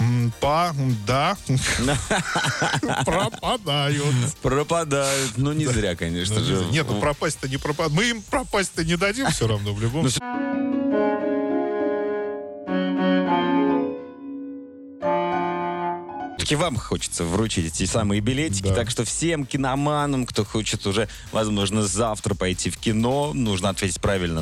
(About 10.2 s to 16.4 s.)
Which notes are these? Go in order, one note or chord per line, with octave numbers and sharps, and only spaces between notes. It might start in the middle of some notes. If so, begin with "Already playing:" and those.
Already playing: B3
C#4
B3
C#4
G#3 D4
G#3 D4
F4
D4
F#3 C#4
F#3 C#4
F3 B3
C#4
G#4
B4
F3 D5
F#5
G#5
F#5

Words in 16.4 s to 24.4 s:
все-таки вам хочется вручить эти самые билетики. Так что всем киноманам, кто хочет уже, возможно, завтра пойти в кино, нужно ответить правильно